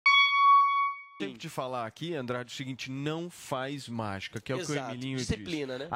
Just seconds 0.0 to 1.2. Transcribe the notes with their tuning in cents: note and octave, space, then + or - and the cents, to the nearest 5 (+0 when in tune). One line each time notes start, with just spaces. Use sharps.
C#6 +20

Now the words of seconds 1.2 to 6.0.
sempre de falar aqui, Andrade, o seguinte: não faz mágica, que é o que Exato. o Emilinho Disciplina, diz. né?